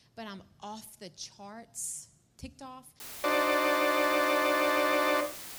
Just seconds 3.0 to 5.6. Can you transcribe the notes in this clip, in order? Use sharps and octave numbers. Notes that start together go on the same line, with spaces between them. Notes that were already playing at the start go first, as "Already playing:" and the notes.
D4 D#4 F#4 C5 D5 A5